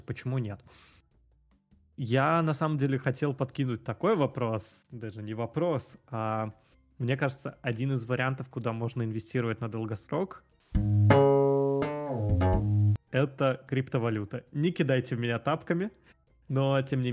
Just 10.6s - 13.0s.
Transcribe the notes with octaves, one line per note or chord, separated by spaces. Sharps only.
G#2
C#3
D3
G#2
F2
F#2
G#2